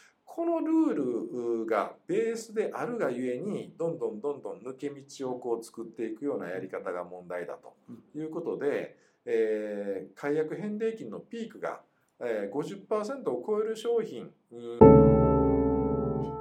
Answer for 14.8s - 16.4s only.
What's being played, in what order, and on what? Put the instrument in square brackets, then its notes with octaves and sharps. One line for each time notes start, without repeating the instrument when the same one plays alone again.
[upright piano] C#2 C3 D#3 A3 C#4 A4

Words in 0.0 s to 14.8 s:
このルールがベースであるがゆえに、どんどんどんどん抜け道をこう作っていくようなやり方が問題だということで、えー、解約返礼金のピークが、えー、50%を超える商品